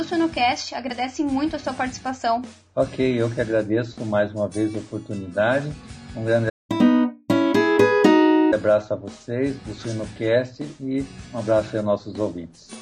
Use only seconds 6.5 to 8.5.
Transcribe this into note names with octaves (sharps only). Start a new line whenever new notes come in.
E4
B3 D#4
C#4 E4
E4 G#4
G#4 B4
D#4 F#4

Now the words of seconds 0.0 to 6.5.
Sunocast agradecem muito a sua participação. Ok, eu que agradeço mais uma vez a oportunidade. Um grande